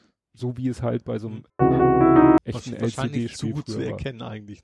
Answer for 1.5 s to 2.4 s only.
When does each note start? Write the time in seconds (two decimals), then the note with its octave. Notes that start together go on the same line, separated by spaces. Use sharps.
1.59 C#2 C3 E3 F#4
1.79 F#4
2.00 E4
2.16 D#4
2.21 E4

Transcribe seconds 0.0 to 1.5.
so wie es halt bei so einem Mhm.